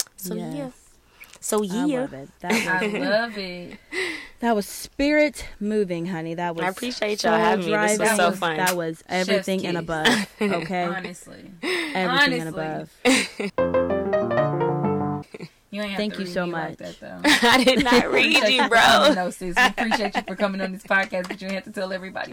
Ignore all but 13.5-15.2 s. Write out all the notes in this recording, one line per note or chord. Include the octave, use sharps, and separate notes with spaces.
F2 C5
F2 C5
G3 D5
G3
D#5
A#2
D5
D3 D#5
F3
A#4
D3
G2 A4
D3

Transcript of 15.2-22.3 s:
you ain't have Thank to you read so me much. Like that, though. I did not read you, bro. No, sis. We appreciate you for coming on this podcast, but you ain't have to tell everybody